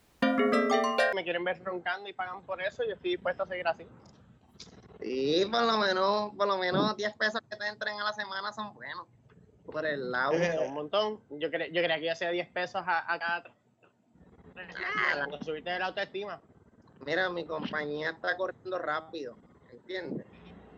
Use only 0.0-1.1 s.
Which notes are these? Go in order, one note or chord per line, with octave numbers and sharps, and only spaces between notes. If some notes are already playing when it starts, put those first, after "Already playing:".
A3 C4 C5 F5
B3 G#4
A#3 A4 D5 E6 B6
A4 E5 G5 D6
C6
C5 D5 E5 F5 G6 A#6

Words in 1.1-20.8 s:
me quieren ver roncando y pagan por eso, yo estoy dispuesto a seguir así. Sí, por lo menos, por lo menos 10 pesos que te entren a la semana son buenos. Por el lado. Eh, Un montón. Yo, cre- yo creía que hacía 10 pesos a, a cada. Ah, Cuando subiste la autoestima. Mira, mi compañía está corriendo rápido, ¿entiendes?